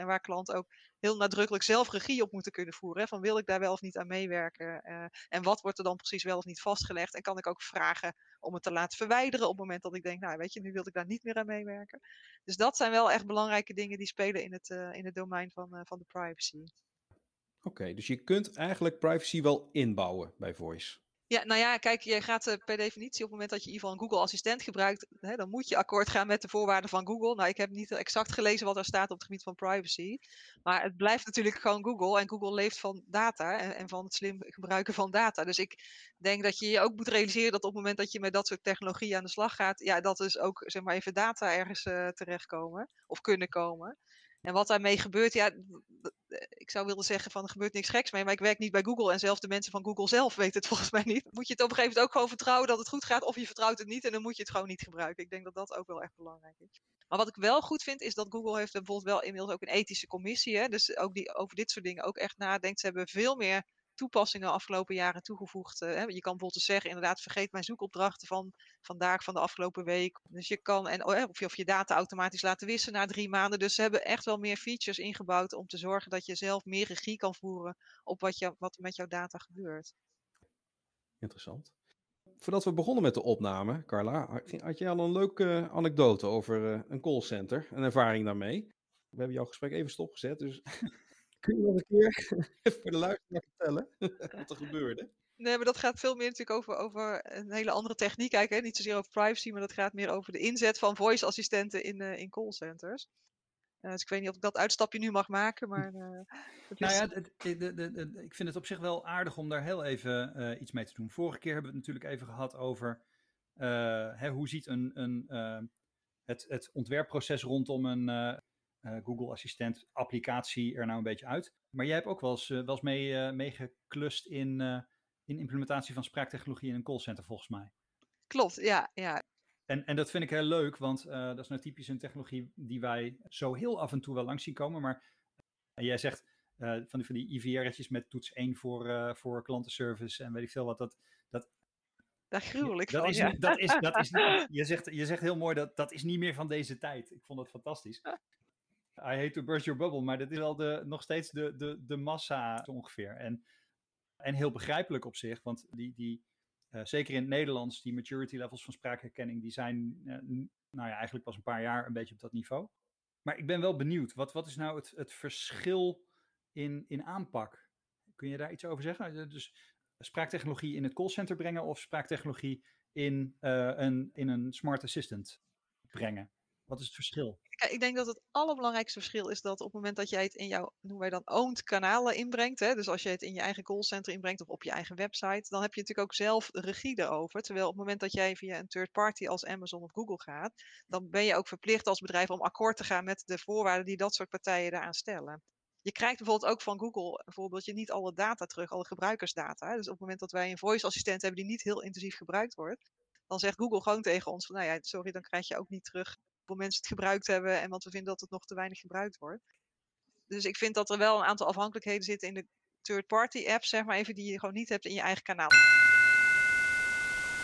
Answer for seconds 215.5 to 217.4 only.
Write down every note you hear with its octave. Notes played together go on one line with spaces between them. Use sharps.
F#6 C7 E7